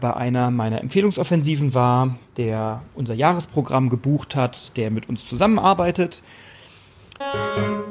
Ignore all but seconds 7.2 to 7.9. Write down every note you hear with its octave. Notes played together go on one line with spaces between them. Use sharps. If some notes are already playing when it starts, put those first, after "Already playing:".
Already playing: C#4
G#3
G#3